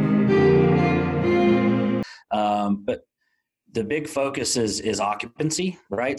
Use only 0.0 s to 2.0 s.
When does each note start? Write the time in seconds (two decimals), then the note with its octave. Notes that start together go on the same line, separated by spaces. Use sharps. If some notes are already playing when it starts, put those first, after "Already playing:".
Already playing: C3 D#3 G#3
0.28 F2 D3 F3 A#3 G4
0.75 F4
1.22 A#2 G#3 C4 F4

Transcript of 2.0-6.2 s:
um, but the big focus is is occupancy, right?